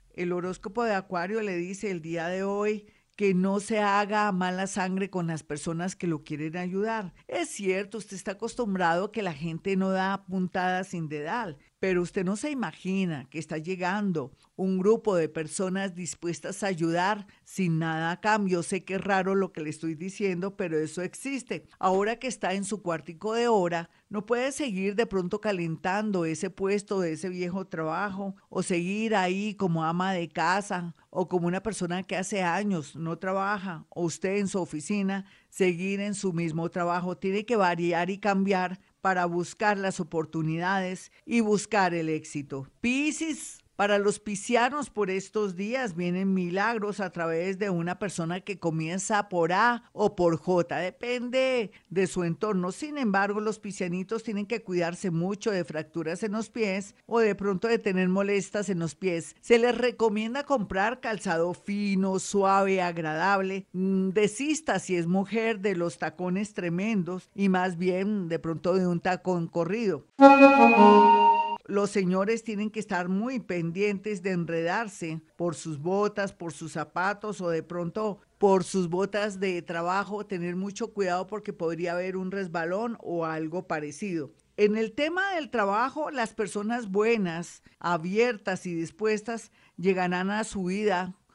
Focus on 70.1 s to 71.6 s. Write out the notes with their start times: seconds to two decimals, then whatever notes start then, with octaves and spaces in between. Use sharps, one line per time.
70.21 C#4
70.27 G#5
70.40 C#4
70.52 G#5
70.58 A#3
70.76 G#3 A#5